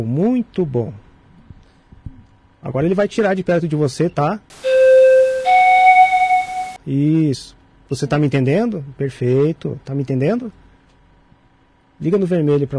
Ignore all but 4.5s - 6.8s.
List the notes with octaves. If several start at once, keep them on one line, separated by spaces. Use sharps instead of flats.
C5
F#5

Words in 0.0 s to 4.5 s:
muito bom. Agora ele vai tirar de perto de você, tá?